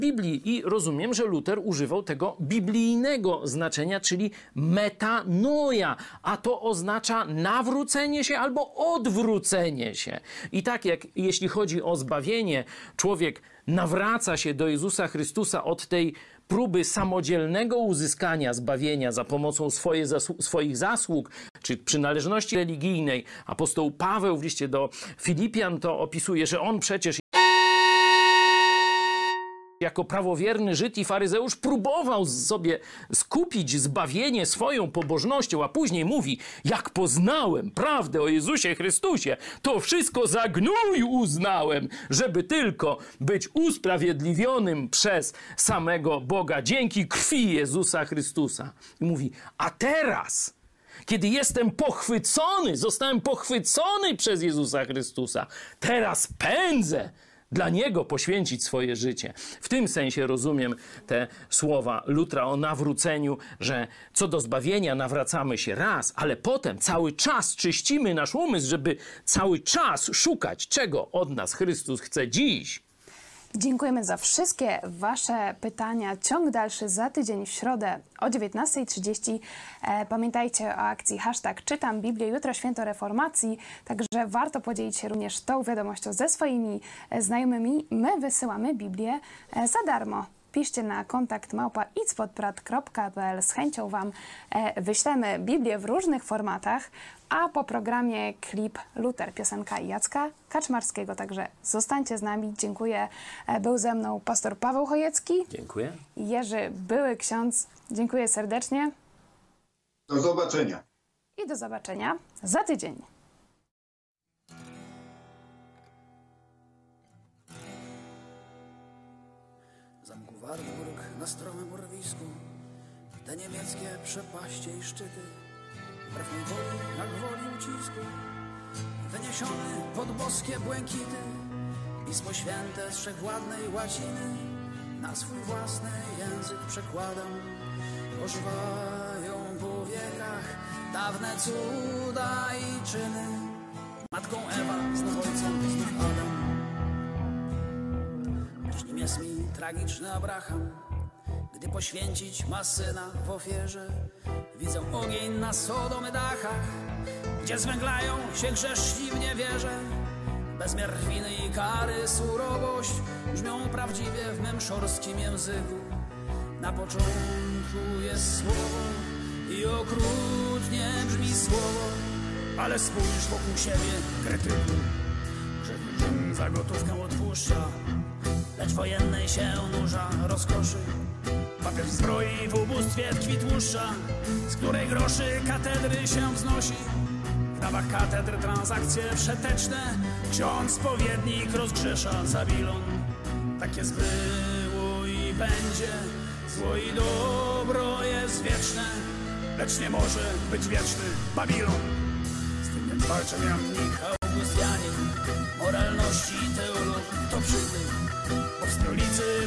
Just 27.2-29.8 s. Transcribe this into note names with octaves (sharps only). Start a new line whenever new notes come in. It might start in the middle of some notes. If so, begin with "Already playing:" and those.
F#4 A#5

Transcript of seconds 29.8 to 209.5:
jako prawowierny Żyd i faryzeusz próbował sobie skupić zbawienie swoją pobożnością, a później mówi, jak poznałem prawdę o Jezusie Chrystusie, to wszystko za gnój uznałem, żeby tylko być usprawiedliwionym przez samego Boga dzięki krwi Jezusa Chrystusa. I mówi, a teraz kiedy jestem pochwycony, zostałem pochwycony przez Jezusa Chrystusa, teraz pędzę dla Niego poświęcić swoje życie. W tym sensie rozumiem te słowa Lutra o nawróceniu, że co do zbawienia nawracamy się raz, ale potem cały czas czyścimy nasz umysł, żeby cały czas szukać, czego od nas Chrystus chce dziś. Dziękujemy za wszystkie Wasze pytania. Ciąg dalszy za tydzień w środę o 19.30. E, pamiętajcie o akcji hashtag czytam Biblię, jutro święto reformacji, także warto podzielić się również tą wiadomością ze swoimi e, znajomymi. My wysyłamy Biblię e, za darmo. Piszcie na kontakt małpa itspodprat.pl. Z chęcią Wam e, wyślemy Biblię w różnych formatach, a po programie klip Luter, piosenka Jacka Kaczmarskiego. Także zostańcie z nami. Dziękuję. E, Był ze mną pastor Paweł Chojecki, Dziękuję. Jerzy Były Ksiądz. Dziękuję serdecznie Do zobaczenia. i do zobaczenia za tydzień. Zamku Wartburg na stromym urwisku te niemieckie przepaście i szczyty, wbrew mej woli, jak woli ucisku, wyniesiony pod boskie błękity, Pismo Święte z wszechwładnej łaciny na swój własny język przekładam. Ożywają po wiekach dawne cuda i czyny. Matką Ewa, znów ojcem, znów Adam. Dziś nim jest mi tragiczny Abraham, gdy poświęcić ma syna w ofierze. Widzę ogień na Sodomy dachach, gdzie zwęglają się grzeszni w niewierze. Bezmiar winy i kary, surowość brzmią prawdziwie w mym szorskim języku. Na początku jest słowo i okrutnie brzmi słowo, ale spójrz wokół siebie, krytyku. Że za gotówkę odpuszcza, lecz wojennej się nurza rozkoszy. Papież zbroi w ubóstwie tkwi tłuszcza, z której groszy katedry się wznosi. W dawach katedr transakcje przeteczne, ksiądz spowiednik rozgrzesza Zabilon. Tak jest było i będzie, zło i dobro jest wieczne, lecz nie może być wieczny Babilon. Z tym więc walczę ja mnich Augustianin, moralności teolog to przytyk, w stolicy